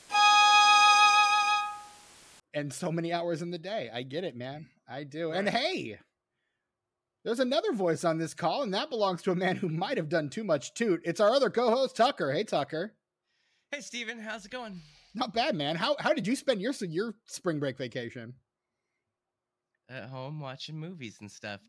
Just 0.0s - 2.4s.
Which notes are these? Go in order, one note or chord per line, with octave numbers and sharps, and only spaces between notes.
G#5 D#6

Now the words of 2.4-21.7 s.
and so many hours in the day. I get it, man. I do. And hey, there's another voice on this call, and that belongs to a man who might have done too much toot. It's our other co-host, Tucker. Hey, Tucker. Hey, Stephen, how's it going? Not bad, man. How how did you spend your your spring break vacation? At home watching movies and stuff.